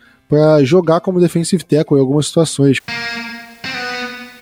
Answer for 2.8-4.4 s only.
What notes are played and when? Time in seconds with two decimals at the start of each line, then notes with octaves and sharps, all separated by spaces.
2.89 A#3
3.65 C4
3.74 B3